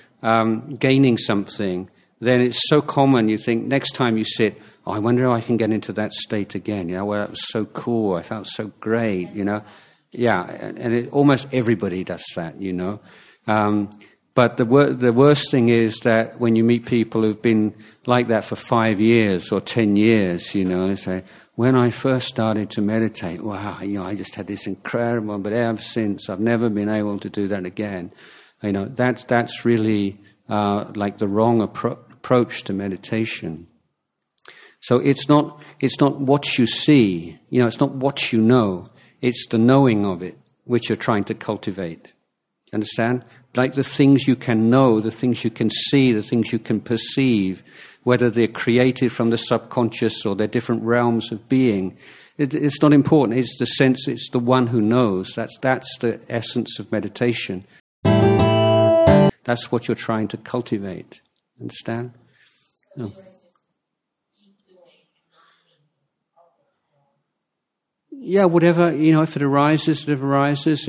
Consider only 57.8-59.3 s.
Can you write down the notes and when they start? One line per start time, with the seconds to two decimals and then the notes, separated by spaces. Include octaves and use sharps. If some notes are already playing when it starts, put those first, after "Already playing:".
58.05 A2 G3 E4
58.22 G4
58.39 E4
59.07 D3 G3 D4